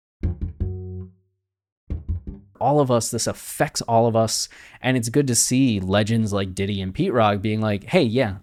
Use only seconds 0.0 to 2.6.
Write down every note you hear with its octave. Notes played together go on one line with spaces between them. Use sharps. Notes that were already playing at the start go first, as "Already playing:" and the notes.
F2
F2
F#2
E2
F2
G2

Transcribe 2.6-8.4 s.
all of us. This affects all of us. And it's good to see legends like Diddy and Pete Rock being like, hey, yeah,